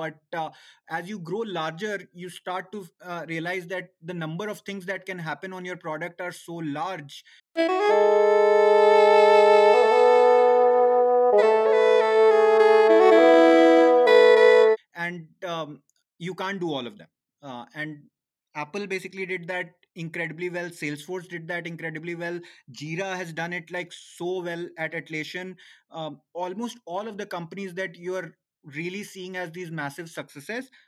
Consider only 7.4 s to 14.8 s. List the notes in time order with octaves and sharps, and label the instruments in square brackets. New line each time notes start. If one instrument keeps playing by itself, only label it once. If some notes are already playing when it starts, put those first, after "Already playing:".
[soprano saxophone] E4
F#4
G#4
[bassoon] G#3 [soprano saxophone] A4
[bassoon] B3
A3
B3
G#3
[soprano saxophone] B4
[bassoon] A3 [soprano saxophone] A4
[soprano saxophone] C#5
B4
A4
G#4
G#4
E4
F#4
E4
[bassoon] B3
[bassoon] A3 [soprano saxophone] B4
[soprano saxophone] B4